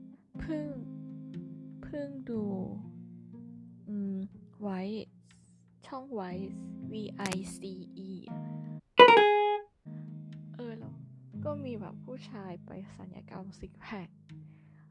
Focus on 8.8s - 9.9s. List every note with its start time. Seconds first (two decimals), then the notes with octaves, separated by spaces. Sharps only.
8.99 B4
9.08 A#4
9.17 G#4